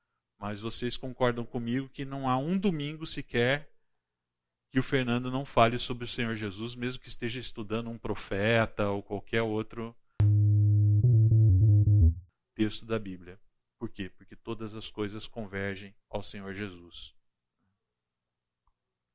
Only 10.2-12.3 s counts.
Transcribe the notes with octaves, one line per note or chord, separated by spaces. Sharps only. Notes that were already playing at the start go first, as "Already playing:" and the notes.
Already playing: G#2
B2
A2
A2
F#2
A2
G#2
G#2
E2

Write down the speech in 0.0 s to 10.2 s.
mas vocês concordam comigo que não há um domingo sequer que o Fernando não fale sobre o Senhor Jesus, mesmo que esteja estudando um profeta ou qualquer outro